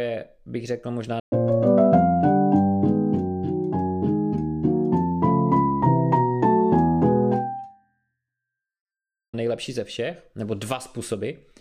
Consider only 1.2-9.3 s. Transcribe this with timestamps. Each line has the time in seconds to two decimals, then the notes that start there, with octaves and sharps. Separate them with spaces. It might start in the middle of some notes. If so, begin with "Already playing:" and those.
1.32 A#2 C5
1.48 C#5
1.62 G3 B3 D5
1.78 E5
1.92 F2 F5
2.23 D3 G3 F#5
2.52 G2 G5
2.82 D#3 G#3 B3
3.12 F#2
3.43 D#3 F#3
3.72 F#2 G#5
4.02 D#3 G#3
4.32 D#2
4.63 D#3 F#3 A#3
4.92 F2 A5
5.22 C#3 F3 A3 B5
5.52 C#2 B5
5.82 C3 E3 A#5
6.12 B2 A#5
6.42 F#3 A3 A5
6.72 E2 G#5
7.02 B2 G#3 B3 G#5
7.31 G5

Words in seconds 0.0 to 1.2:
je, bych řekl, možná